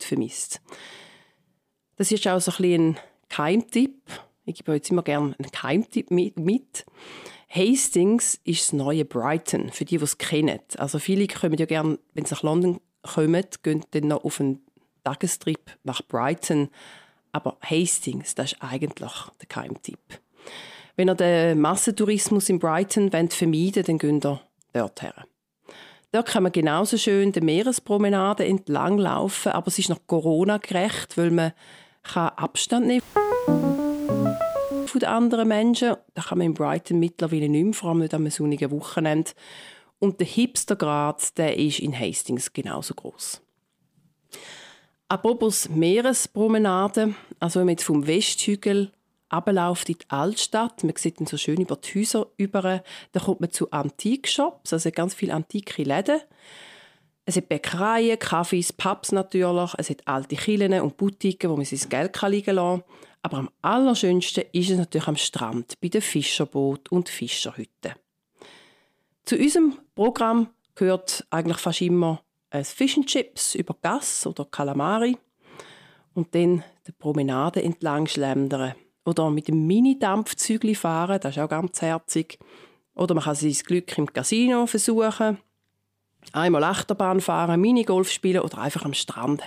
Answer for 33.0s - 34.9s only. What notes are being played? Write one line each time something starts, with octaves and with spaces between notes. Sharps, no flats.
G#4
B4
E3 B3 D4
C#4
D4
B2 G#3 C#4 C#5
E5
E5
C#5
C#4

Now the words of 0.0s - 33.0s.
vermisst. Das ist auch so ein bisschen ein Keimtipp. Ich gebe jetzt immer gerne einen Keimtipp mit. Hastings ist das neue Brighton, für die, die es kennen. Also viele kommen ja gerne, wenn sie nach London kommen, gehen dann noch auf einen Tagestrip nach Brighton. Aber Hastings, das ist eigentlich der Keimtipp. Wenn ihr den Massentourismus in Brighton vermeiden wollt, dann geht ihr dort her. Dort kann man genauso schön die Meerespromenade entlang laufen, aber es ist noch Corona-gerecht, weil man kann Abstand nehmen